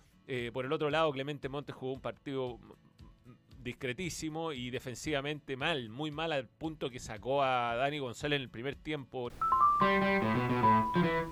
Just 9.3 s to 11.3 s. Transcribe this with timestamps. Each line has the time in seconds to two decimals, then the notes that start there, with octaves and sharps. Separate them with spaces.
9.41 E6
9.52 C6
9.61 D6
9.81 G3 C6
10.02 G3
10.22 A2
10.35 B2
10.49 B2
10.63 A2 B5
10.96 F3
11.03 E3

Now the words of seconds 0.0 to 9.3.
Eh, por el otro lado, Clemente Montes jugó un partido discretísimo y defensivamente mal, muy mal al punto que sacó a Dani González en el primer tiempo.